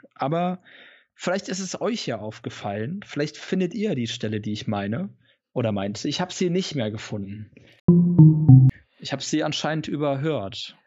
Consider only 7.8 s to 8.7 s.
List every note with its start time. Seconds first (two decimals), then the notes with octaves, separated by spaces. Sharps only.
7.88 F3
8.19 D#3
8.49 C3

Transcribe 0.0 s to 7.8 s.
Aber Vielleicht ist es euch ja aufgefallen. Vielleicht findet ihr die Stelle, die ich meine oder meinte. Ich habe sie nicht mehr gefunden.